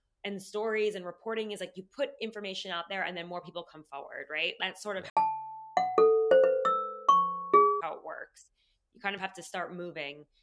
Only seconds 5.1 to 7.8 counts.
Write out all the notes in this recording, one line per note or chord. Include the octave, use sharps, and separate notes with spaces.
A5
F#5
A4
C5
B4
E6
C#6
G#4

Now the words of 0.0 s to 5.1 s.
and stories and reporting is like you put information out there and then more people come forward right that's sort of yeah.